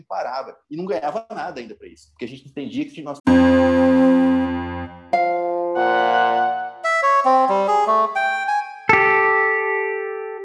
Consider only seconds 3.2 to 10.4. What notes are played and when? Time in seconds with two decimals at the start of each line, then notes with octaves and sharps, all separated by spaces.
3.27 F2 C4
5.13 F3 F5
5.77 A#2 F#5
6.84 E5
7.03 C#5
7.25 C4
7.49 G3
7.68 G#4
7.87 A3
8.16 G5
8.48 G#5
8.89 G4 A4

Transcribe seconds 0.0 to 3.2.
não parava e não ganhava nada ainda para isso, porque a gente entendia que nós